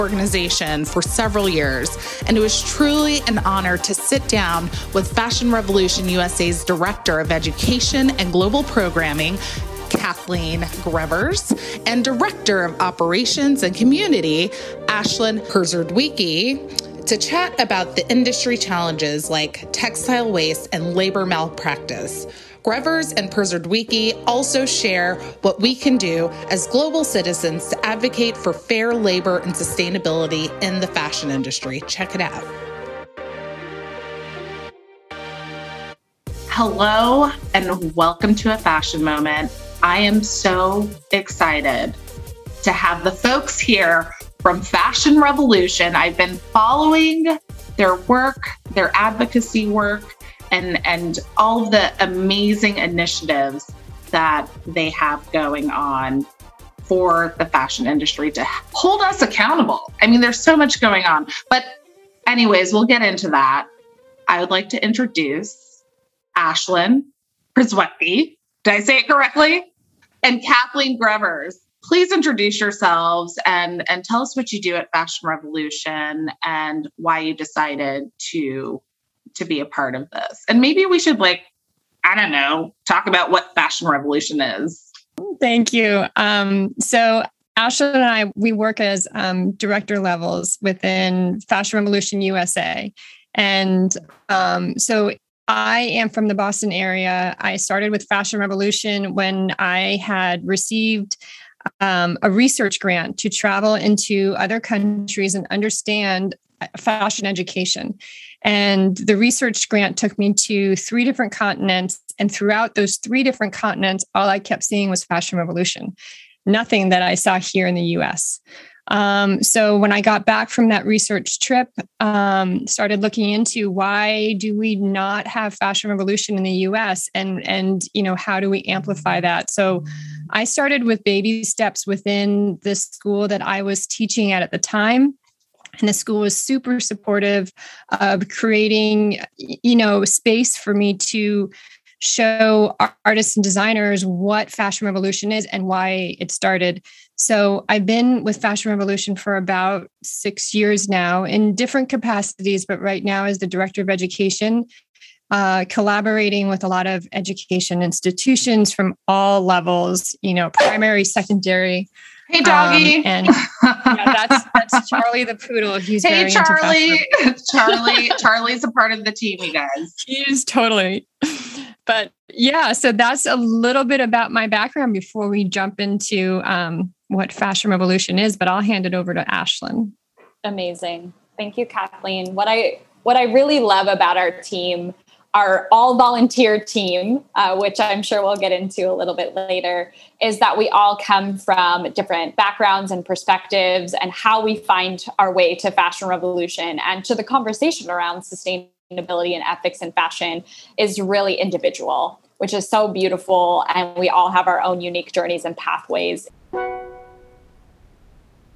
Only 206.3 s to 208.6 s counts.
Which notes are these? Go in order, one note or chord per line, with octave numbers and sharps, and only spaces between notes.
F#4 B4 F#5